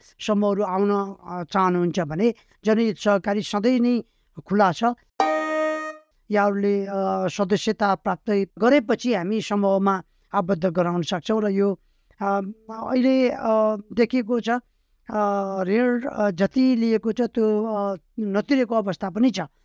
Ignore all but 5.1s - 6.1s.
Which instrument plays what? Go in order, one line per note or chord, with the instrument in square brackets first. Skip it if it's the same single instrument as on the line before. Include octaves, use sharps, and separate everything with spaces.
[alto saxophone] D#4 [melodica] D#5 [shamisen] G5